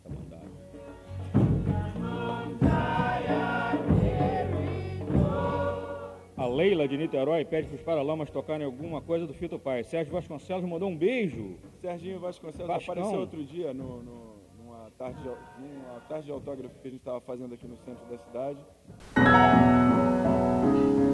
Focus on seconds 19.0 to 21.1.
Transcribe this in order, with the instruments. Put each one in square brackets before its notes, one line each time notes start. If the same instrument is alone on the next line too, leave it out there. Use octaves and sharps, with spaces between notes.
[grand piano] E2 B2 F#3 B3 F#6 A#6
E6 G#6
F#5 A#5
E5 G#5
E2 B2 F#3 B3
E2 B2 F#3 B3
E2 B2 F#3 B3 E5
C#3 G#3 D#4
C#3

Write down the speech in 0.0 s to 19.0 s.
Tá mandado. A Leila de Niterói pede para os Paralamas tocarem alguma coisa do Fito Pai. Sérgio Vasconcelos mandou um beijo. Serginho Vasconcelos Vascão. apareceu outro dia no, no- numa, tarde de, numa tarde de autógrafo que a gente estava fazendo aqui no centro da cidade.